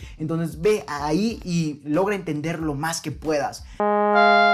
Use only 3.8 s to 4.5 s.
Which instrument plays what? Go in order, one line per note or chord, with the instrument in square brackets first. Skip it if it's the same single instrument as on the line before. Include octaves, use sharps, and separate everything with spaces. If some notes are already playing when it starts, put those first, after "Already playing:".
Already playing: [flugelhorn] G#3
[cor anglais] F5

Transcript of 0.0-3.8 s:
Entonces ve ahí y logra entender lo más que puedas.